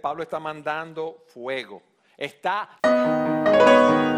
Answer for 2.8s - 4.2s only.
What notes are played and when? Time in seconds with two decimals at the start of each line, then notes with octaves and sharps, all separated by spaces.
2.84 B3 D#5
3.05 D#3
3.25 D#3
3.46 G#3 D#5
3.53 C#5
3.60 B4
3.66 B3 C#5
3.87 D#3